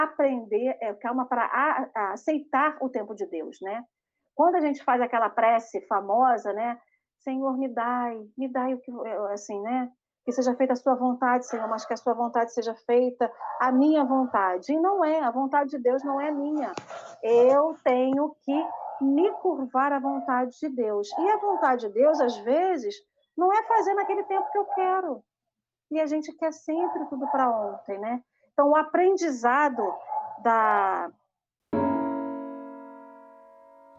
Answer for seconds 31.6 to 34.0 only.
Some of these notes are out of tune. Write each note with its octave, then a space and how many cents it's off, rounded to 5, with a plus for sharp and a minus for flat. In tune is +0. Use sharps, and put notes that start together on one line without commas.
A#3 +0 C#4 +0 E4 +0